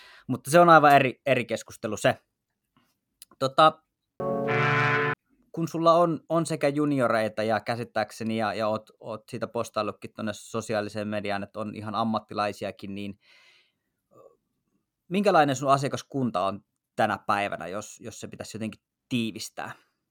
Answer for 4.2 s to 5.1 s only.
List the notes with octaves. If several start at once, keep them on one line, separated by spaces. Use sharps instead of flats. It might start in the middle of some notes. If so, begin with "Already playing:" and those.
Already playing: C#3 F#3 A3
B2 D3